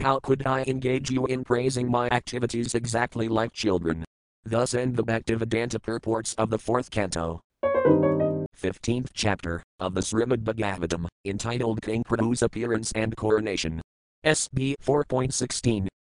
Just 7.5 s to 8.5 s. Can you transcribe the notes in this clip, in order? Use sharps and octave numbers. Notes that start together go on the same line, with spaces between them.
C#5
C5
G2 D#3 G3 C4 D#4 B4
C#5
D#5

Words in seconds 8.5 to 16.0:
15th chapter, of the Srimad Bhagavatam, entitled King Prithu's Appearance and Coronation. SB 4.16